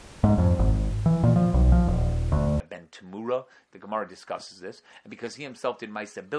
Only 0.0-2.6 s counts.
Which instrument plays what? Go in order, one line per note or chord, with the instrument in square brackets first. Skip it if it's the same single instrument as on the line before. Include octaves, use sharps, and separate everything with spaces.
[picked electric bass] G#2
F2
G#1
E3
A#2
F3
B1
F3
D#1
D2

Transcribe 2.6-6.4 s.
a Ben Tamura? The Gemara discusses this. And because he himself did Maisa